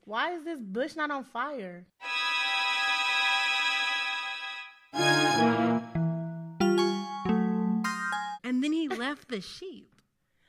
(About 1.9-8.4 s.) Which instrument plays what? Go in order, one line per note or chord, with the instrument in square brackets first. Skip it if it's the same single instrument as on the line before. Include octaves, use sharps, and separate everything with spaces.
[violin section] G5 B5 D#6 E6 G#6
[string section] D3 D#4 F4 G#5 G#6
A#2 E3 A#3
[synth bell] E3
G3 F4 F6
G#5 C#6
F#3 A3
C6 D#6 F6 G6 A#6
G#5